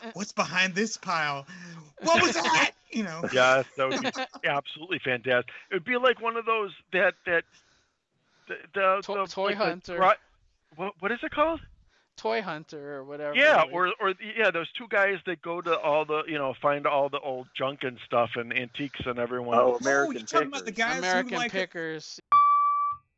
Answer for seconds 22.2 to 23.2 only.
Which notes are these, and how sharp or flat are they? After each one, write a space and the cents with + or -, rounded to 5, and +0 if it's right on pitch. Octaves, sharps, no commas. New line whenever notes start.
D6 -25